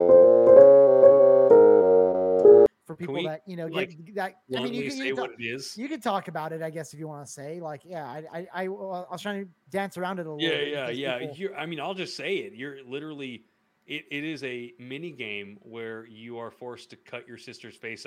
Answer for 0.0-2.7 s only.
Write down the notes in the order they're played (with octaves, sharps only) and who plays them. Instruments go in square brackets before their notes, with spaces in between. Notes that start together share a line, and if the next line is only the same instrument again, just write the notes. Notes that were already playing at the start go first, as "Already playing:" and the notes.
Already playing: [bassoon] F2
[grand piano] C5
[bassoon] A#2
[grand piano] C5
[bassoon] C#3 [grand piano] C#5
[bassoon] C3
[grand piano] C#5
[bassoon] C#3
C3
[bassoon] G#2 [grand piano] A#4
[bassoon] F#2
F#2
[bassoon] A#2 [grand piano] G#4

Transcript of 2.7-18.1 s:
for people we, that you know like, get, that i mean you, can- say you, can what talk, it is. you can talk about it i guess if you want to say like yeah i i i, was trying to dance around it a little yeah bit yeah yeah. people- you're, i mean i'll just say it. You're literally it, it is a mini game where you are forced to cut your sister's face